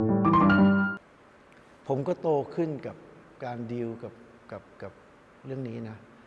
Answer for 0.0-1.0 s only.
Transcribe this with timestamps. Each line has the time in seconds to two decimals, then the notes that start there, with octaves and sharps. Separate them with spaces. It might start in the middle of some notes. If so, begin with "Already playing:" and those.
Already playing: A2
0.09 G3
0.25 E3 D6
0.33 C6
0.41 G2 D6
0.50 F6
0.58 G3